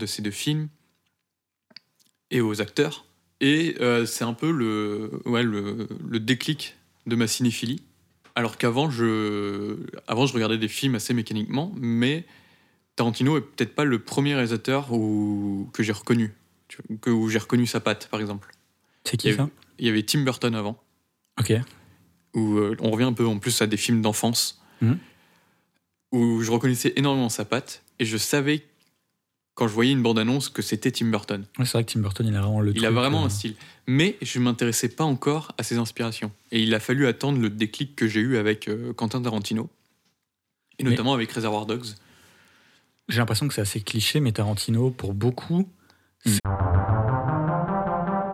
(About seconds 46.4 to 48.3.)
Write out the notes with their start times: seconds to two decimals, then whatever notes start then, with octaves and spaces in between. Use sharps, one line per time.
46.45 G2
46.59 F2
46.74 G2
46.88 A2
47.08 C3
47.28 D#3
47.47 F3
47.68 G3
47.87 F3
48.07 G3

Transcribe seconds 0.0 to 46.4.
ces deux films et aux acteurs. Et euh, c'est un peu le, ouais, le, le déclic de ma cinéphilie. Alors qu'avant, je, avant, je regardais des films assez mécaniquement, mais Tarantino est peut-être pas le premier réalisateur où, que j'ai reconnu, que, où j'ai reconnu sa patte, par exemple. C'est qui Il y, ça? il y avait Tim Burton avant, Ok. où euh, on revient un peu en plus à des films d'enfance, Mhm. où je reconnaissais énormément sa patte, et je savais, quand je voyais une bande-annonce, que c'était Tim Burton. Ouais, c'est vrai que Tim Burton, il a vraiment le Il a vraiment euh, un style. Mais je ne m'intéressais pas encore à ses inspirations. Et il a fallu attendre le déclic que j'ai eu avec euh, Quentin Tarantino. Et Mais- notamment avec Reservoir Dogs. J'ai l'impression que c'est assez cliché, mais Tarantino, pour beaucoup, c'est